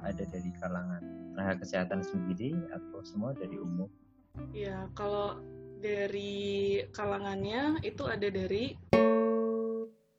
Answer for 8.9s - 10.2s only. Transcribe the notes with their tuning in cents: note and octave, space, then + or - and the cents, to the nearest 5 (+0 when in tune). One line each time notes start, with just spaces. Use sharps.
A3 +40 C#5 +0